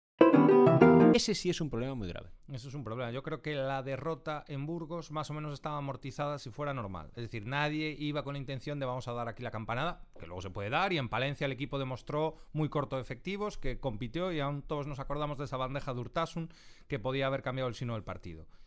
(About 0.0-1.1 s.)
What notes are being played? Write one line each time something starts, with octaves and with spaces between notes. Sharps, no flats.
E4 B4 C5
D#3 G3 B3 C#4 D4
B3 G4
C#2 C3 E3 E5
F2 E3 B3 G4 A#4 F5
F3 A#3 D#4